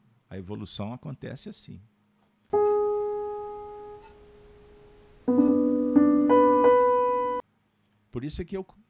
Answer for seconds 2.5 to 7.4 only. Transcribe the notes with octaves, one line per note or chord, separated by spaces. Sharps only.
G#4
B3
D4
B3
D4
B4
B4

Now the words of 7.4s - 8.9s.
Por isso é que eu,